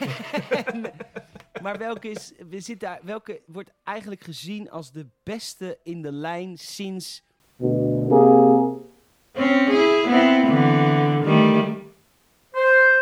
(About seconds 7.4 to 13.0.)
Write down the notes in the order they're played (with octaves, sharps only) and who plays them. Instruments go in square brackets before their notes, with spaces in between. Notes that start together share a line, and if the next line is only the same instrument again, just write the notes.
[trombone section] D2 B2
C3 A#3 G#4
[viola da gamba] C4 C#4
E4 G#4
B3 C4 E4
D3 E3 B3
D#3 G3 A3
[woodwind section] C5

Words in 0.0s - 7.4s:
En- maar welke, is, we zitten, welke wordt eigenlijk gezien als de beste in de lijn sinds